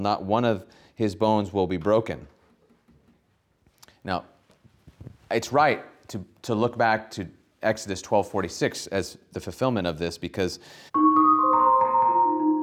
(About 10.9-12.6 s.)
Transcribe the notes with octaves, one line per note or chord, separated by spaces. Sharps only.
D#4 C#6
D#4 D#6
D#4
C5 C6
A#5
C5 C6
C5
A#5
C5
A#5
F4
D#4
D#4